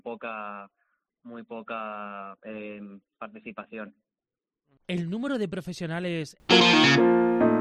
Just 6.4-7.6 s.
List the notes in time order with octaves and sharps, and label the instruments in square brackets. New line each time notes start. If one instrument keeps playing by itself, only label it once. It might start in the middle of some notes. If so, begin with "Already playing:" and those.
[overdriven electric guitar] F#3 [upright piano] A#3 F4 A#4
[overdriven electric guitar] F3
D#3
C#3
[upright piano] F3 A#3 F4
A#2 A3 D#4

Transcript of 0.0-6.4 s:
poca muy poca eh, participación. ¿El número de profesionales